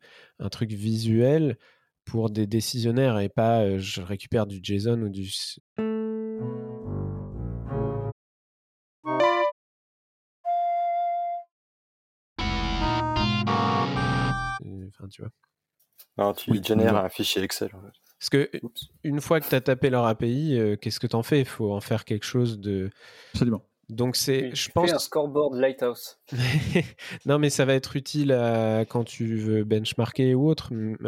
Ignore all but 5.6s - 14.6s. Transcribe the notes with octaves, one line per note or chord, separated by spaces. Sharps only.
A3
B2
G1
A#1
A1 A#2 C#3
C3 D#4 C#6
F4 D5 B5
F5
F1 C#2 E4 F#5
D2 A#2 D#4
G#2 B2 F4
B1 C#3 A#3 F#4
E1 G5 D6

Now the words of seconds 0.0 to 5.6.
un truc visuel pour des décisionnaires et pas je récupère du JSON ou du.